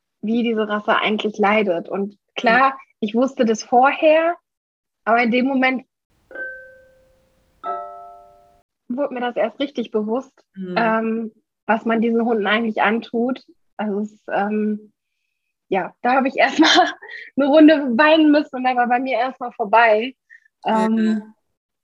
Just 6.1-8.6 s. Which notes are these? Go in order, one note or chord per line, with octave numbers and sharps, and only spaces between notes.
C5 C#5
G4 D5 F5 A5 E6